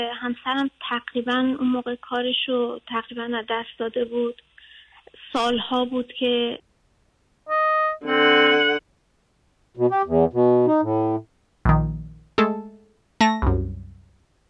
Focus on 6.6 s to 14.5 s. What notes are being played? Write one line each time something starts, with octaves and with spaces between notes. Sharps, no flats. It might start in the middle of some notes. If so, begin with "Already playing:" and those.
D#5
D3 C4 F#5
B2
G4
E2
B2
D#4
A2
A#1 D#3
G#3 A3 A4
A3 A5 A#6
C2 F#2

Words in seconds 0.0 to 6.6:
همسرم تقریبا اون موقع کارشو تقریبا از دست داده بود. سالها بود که